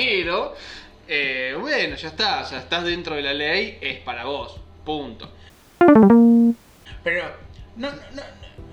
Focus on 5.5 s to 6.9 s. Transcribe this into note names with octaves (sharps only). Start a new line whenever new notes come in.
F4
D4
A3
G3
A#3